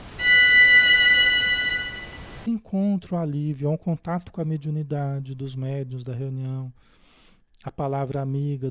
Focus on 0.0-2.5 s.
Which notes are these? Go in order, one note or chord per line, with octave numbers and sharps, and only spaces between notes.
F#6 B6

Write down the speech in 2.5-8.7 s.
encontram alívio, há um contato com a mediunidade dos médios da reunião, a palavra amiga